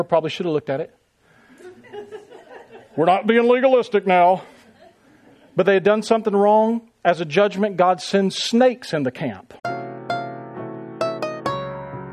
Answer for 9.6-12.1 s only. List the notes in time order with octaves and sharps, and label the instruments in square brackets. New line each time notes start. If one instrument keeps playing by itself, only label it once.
[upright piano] C3 E3 A3 C#4 F#4 [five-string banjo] F5
[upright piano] C3 E3 A3 C#4 F#4 [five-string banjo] F5
[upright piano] C3 E3 A3 C#4 F#4
[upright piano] C3 E3 A3 C#4 F#4 [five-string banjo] E5
[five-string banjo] D#5
[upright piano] C#2 C#3 F#3 [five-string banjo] C#5
[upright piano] C#3 F#3